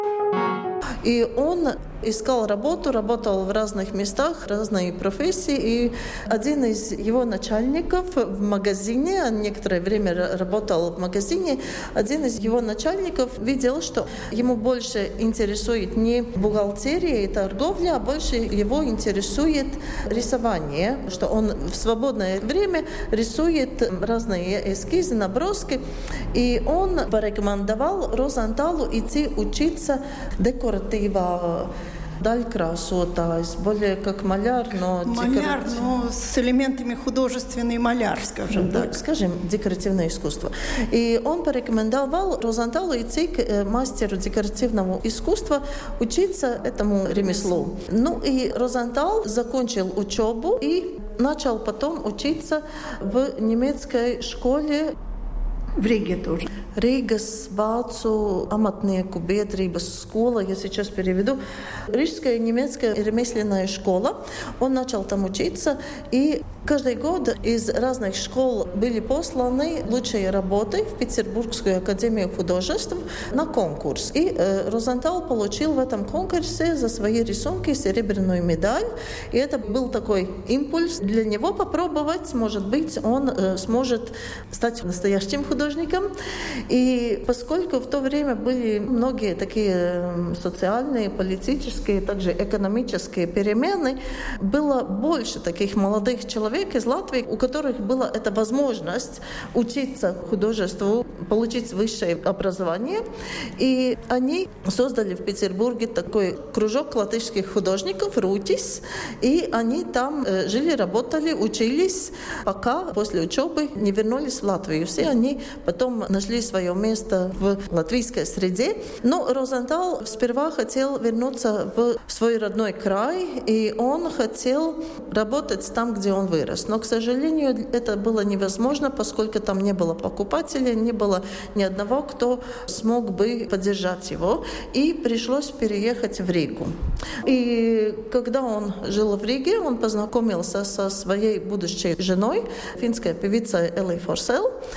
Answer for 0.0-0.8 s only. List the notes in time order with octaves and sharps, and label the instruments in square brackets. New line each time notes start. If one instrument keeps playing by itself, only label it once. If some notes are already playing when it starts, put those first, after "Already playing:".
Already playing: [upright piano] G#4
G#4
[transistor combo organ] F#3 A#3
[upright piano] F#4